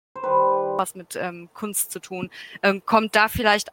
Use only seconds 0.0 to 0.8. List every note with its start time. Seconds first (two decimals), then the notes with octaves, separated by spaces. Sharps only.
0.16 C5
0.23 D#3 G3 B4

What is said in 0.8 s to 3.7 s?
was mit ähm, Kunst zu tun? Ähm, kommt da vielleicht